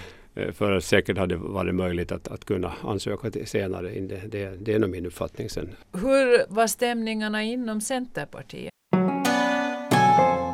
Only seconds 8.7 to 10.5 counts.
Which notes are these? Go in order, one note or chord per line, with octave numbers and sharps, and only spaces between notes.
F#3
C#4
B3 D4 B4
B2 D3 F#3 A4 G#5
F2 C5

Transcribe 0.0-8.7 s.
Eh, för att säkert hade varit möjligt att, att kunna ansöka till senare. Det, det, det är nog min uppfattning sen. Hur var stämningarna inom Centerpartiet?